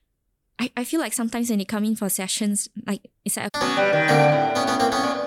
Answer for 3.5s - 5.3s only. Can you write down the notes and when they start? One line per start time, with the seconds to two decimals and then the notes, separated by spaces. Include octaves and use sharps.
3.54 D4
3.61 F#3 B3 C#4
3.77 G3
3.93 D#3
4.08 D3 A#3 C4
4.32 A2
4.55 B3 C#4
4.68 B3 C#4
4.80 A#3 C4
4.92 B3 C#4
5.03 A#2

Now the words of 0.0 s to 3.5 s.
I, I feel like sometimes when they come in for sessions, like it's like a